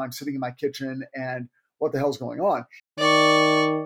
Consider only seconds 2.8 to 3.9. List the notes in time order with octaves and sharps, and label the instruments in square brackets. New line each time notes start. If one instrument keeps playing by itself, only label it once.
[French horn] D#3 [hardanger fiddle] D5 C#6